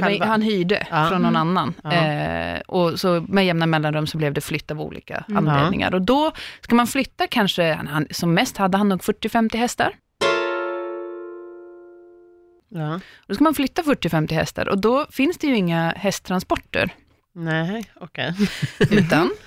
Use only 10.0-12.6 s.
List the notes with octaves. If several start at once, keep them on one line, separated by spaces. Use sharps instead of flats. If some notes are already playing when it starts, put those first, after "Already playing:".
F4 A4 A#4 C#5 E5 F5